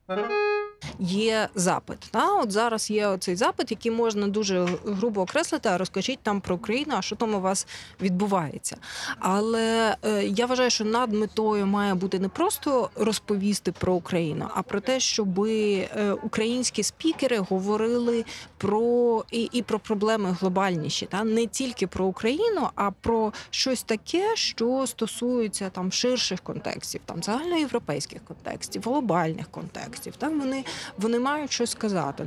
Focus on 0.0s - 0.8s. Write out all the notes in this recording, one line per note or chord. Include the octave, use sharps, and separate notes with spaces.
F#3
G#3
A#3
G#4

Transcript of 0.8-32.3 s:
є запит. Та? От зараз є оцей запит, який можна дуже грубо окреслити, а розкажіть там про Україну, а що там у вас відбувається. Але е, я вважаю, що над метою має бути не просто розповісти про Україну, а про те, щоб українські спікери говорили про і, і про проблеми глобальніші, та не тільки про Україну, а про щось таке, що стосується там ширших контекстів, там загальноєвропейських контекстів, глобальних контекстів. Там вони, вони мають щось сказати.